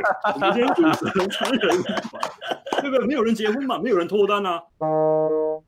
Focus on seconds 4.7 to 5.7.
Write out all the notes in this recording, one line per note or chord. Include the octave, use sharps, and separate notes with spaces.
D#3
D#3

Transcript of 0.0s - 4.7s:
我们今天主持人三人。对不对？没有人结婚嘛，没有人脱单啊。